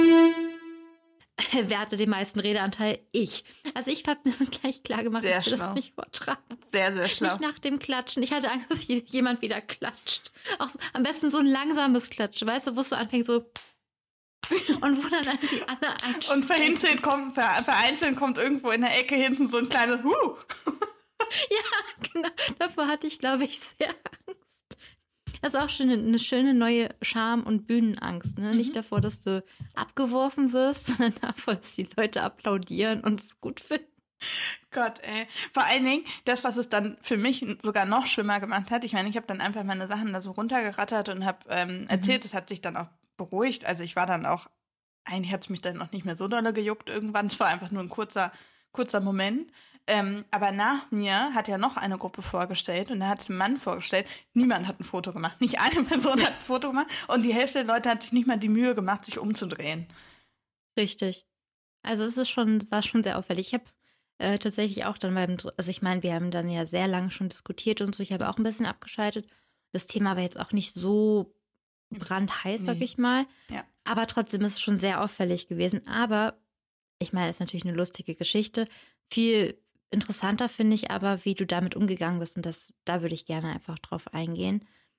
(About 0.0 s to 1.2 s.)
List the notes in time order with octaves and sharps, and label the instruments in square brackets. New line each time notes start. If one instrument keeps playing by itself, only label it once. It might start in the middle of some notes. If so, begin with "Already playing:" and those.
Already playing: [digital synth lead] E4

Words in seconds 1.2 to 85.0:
wer hatte den meisten Redeanteil? Ich. Also ich habe mir das gleich klar gemacht, sehr ich will das nicht vortragen. Sehr, sehr schlau. Nicht nach dem Klatschen. Ich hatte Angst, dass jemand wieder klatscht. Auch so, am besten so ein langsames Klatschen, weißt du, wo es so anfängt so und wo dann irgendwie alle einsteigen. Und vereinzelt kommt, vereinzelt kommt irgendwo in der Ecke hinten so ein kleines Huh. ja, genau. Davor hatte ich, glaube ich, sehr Angst. Das ist auch schon eine schöne neue Scham- und Bühnenangst. Ne? Mhm. Nicht davor, dass du abgeworfen wirst, sondern davor, dass die Leute applaudieren und es gut finden. Gott, ey. Vor allen Dingen, das, was es dann für mich sogar noch schlimmer gemacht hat, ich meine, ich habe dann einfach meine Sachen da so runtergerattert und habe ähm, mhm. erzählt, es mhm. hat sich dann auch beruhigt. Also ich war dann auch, eigentlich hat es mich dann noch nicht mehr so dolle gejuckt irgendwann. Es war einfach nur ein kurzer, kurzer Moment. Ähm, aber nach mir hat ja noch eine Gruppe vorgestellt und da hat ein Mann vorgestellt. Niemand hat ein Foto gemacht. Nicht eine Person hat ein Foto gemacht und die Hälfte der Leute hat sich nicht mal die Mühe gemacht, sich umzudrehen. Richtig. Also es ist schon, war schon sehr auffällig. Ich habe äh, tatsächlich auch dann beim, also ich meine, wir haben dann ja sehr lange schon diskutiert und so. Ich habe auch ein bisschen abgeschaltet. Das Thema war jetzt auch nicht so brandheiß, nee. sag ich mal. Ja. Aber trotzdem ist es schon sehr auffällig gewesen. Aber ich meine, es ist natürlich eine lustige Geschichte. Viel interessanter finde ich aber, wie du damit umgegangen bist. Und das, da würde ich gerne einfach drauf eingehen.